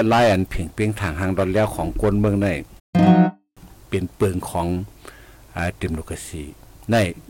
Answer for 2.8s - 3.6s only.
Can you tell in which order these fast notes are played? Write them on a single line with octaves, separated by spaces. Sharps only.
F3 D#4 F#3 F#4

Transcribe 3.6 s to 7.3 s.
เป็นเปลืองของอ่าติมโลกาสีใน